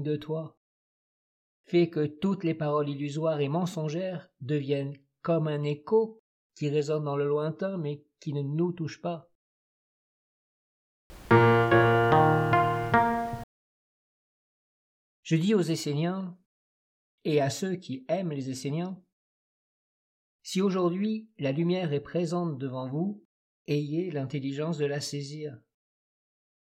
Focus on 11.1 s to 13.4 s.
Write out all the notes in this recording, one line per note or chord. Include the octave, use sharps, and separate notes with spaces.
A#2 A#3
A#2 C#5
D#3
F4
A#3